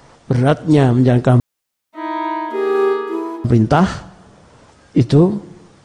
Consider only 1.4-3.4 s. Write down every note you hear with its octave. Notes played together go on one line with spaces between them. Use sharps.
D#4 E4
A#3 G4 G#4
E4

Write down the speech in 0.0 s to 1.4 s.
beratnya menjalankan